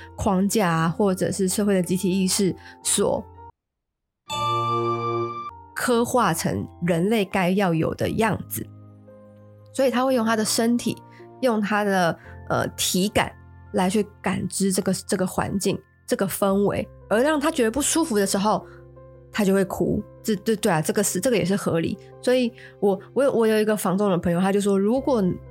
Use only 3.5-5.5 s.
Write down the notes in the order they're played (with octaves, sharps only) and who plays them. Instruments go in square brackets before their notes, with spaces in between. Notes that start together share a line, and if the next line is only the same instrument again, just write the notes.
[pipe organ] A#2 [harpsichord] D5 A5 [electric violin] D6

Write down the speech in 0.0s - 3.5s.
框架啊，或者是社会的集体意识所